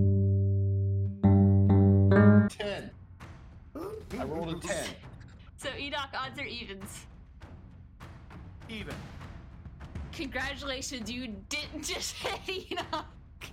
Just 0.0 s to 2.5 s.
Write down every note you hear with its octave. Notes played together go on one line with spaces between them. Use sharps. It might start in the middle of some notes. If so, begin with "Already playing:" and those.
Already playing: G2 G3
G2 G3
G2 G3
G3
G#2 G#3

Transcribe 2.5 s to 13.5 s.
10. I rolled a 10. So Enoch, odds or evens? Even. Congratulations, you didn't just hit Enoch.